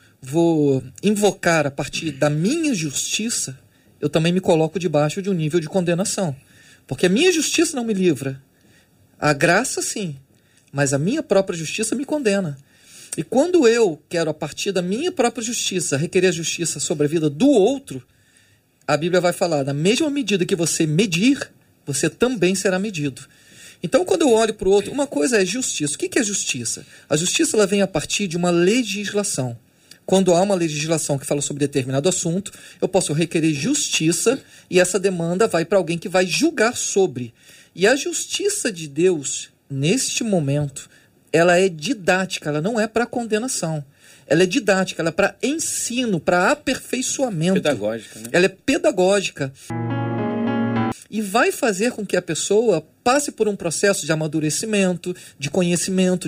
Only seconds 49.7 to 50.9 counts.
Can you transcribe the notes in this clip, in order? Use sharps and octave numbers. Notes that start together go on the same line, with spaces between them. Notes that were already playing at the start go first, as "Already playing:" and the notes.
Already playing: A#2 E3
C#4
G#3
C#4
A2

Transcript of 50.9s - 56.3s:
e vai fazer com que a pessoa passe por um processo de amadurecimento, de conhecimento,